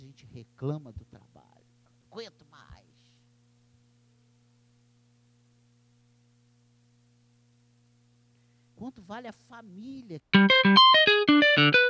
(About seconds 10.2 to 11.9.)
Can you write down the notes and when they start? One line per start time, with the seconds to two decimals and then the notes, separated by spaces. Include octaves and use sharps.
10.35 G3
10.50 C5
10.65 G3
10.77 C6
10.94 D#5
11.07 G#4
11.29 D4
11.42 D5
11.58 D3
11.74 B4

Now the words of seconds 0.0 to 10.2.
gente reclama do trabalho? Não aguento mais. Quanto vale a família